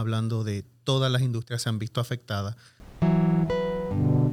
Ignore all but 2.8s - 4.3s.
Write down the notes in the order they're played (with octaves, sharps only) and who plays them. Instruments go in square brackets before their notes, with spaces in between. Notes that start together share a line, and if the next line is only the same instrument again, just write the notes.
[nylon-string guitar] E3 F#3
F#3 B4
[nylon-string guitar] G2 [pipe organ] B2 D3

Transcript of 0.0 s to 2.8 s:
hablando de todas las industrias se han visto afectadas,